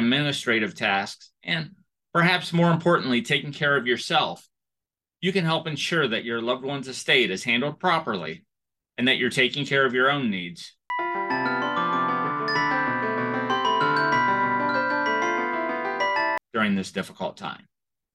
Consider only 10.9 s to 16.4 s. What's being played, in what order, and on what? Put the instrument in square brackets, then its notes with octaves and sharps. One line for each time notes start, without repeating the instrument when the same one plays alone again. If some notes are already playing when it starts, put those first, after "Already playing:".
Already playing: [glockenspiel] B5 B6
[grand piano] F4
G3
[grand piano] C3 [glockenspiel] A5 A6
[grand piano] B3 [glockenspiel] F6
[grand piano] D4 [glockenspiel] C6
[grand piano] F3 [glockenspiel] D6
[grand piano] C3 [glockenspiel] D6
[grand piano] B3
D3
A3
[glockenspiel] A6
[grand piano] D3 [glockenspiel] B5 B6
[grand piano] C4 [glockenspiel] G6
[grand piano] B2
A3
B2
C4
[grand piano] G4 [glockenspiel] C6
[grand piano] A3 [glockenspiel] B5
[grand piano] D3 [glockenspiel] F6
[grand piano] E4 [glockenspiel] G6
[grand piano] B2 [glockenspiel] B5 B6
[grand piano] G3
B2
D4
[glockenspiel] F6
[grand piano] C5 [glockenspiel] G6
[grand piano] D4 [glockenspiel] G6
[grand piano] A3 [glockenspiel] B5 B6
[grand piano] F4 [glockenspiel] C6 C7
[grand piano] B3
E4
B3
G4
[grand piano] D5 [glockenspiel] B5 B6
[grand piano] E4 [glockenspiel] A5 A6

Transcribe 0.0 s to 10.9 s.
administrative tasks, and perhaps more importantly, taking care of yourself, you can help ensure that your loved one's estate is handled properly and that you're taking care of your own needs